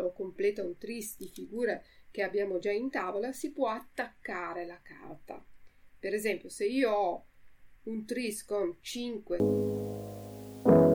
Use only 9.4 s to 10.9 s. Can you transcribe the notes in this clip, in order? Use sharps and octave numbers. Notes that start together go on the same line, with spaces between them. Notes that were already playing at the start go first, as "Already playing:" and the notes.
Already playing: G#1 G#2 G#3 B3
F#2 E3 G#3 B3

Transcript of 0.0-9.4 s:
o completa un tris di figure che abbiamo già in tavola, si può attaccare la carta. Per esempio, se io ho un tris con 5,